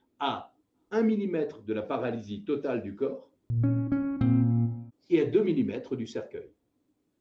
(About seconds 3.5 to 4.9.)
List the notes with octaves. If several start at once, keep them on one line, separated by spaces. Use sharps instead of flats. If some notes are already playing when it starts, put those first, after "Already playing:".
Already playing: A#2
C#4
C#4
A#2 C4